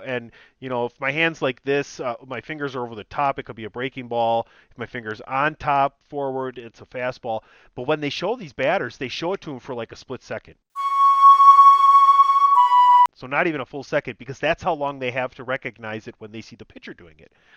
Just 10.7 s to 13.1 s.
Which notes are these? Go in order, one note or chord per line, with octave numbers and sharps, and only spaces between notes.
C#6
B5